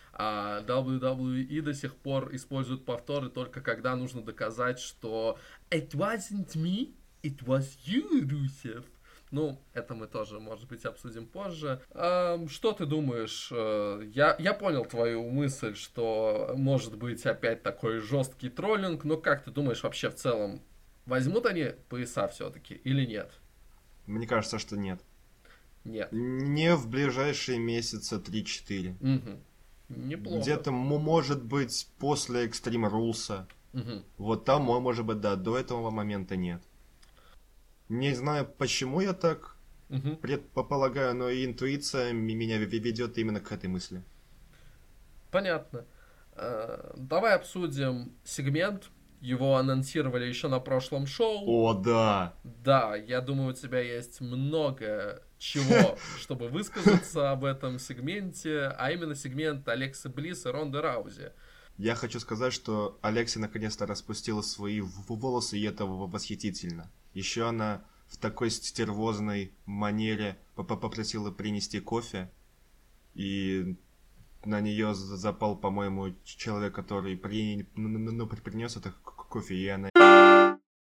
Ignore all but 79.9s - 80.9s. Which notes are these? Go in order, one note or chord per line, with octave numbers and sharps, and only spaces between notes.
G3 D4 F4